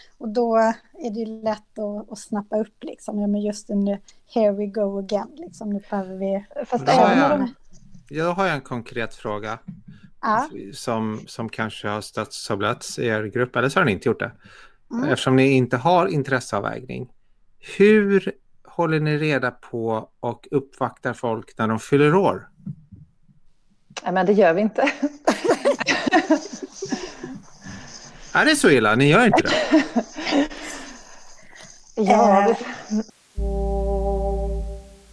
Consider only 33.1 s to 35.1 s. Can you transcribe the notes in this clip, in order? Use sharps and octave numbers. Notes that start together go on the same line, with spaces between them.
A1 G3